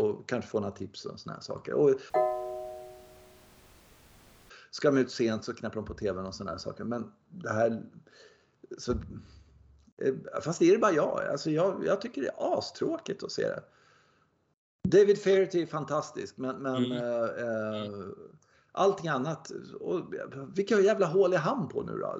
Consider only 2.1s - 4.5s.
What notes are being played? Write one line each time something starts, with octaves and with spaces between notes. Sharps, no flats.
F#4 A#4 D#5 F#5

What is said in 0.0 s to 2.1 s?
Och kanske få några tips och sådana saker. Och